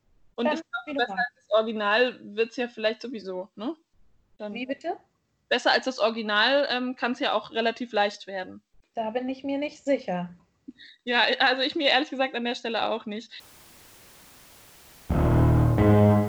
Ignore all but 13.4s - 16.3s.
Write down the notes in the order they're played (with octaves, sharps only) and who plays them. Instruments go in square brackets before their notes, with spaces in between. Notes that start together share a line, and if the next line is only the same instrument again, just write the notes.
[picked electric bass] D#1
G#2